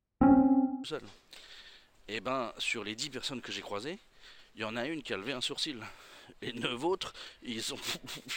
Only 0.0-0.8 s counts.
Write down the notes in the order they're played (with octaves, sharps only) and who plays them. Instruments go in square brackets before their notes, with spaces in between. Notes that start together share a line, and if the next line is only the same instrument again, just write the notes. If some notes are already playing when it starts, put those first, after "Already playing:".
[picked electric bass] C4 C#4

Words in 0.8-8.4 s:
seul. Et eh ben, sur les 10 personnes que j'ai croisées, il y en a une qui a levé un sourcil. Les 9 autres, ils sont.